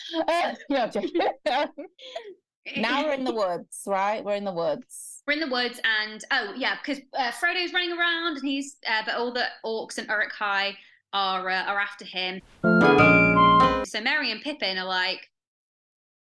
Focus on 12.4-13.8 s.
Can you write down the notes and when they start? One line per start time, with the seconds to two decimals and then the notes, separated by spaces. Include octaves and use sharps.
12.64 F3 A3 F6
12.81 D3 B3 E4 G#4 G#5
12.98 A#1 G#3 C#4 F6 D7
13.35 C6
13.60 C4 B4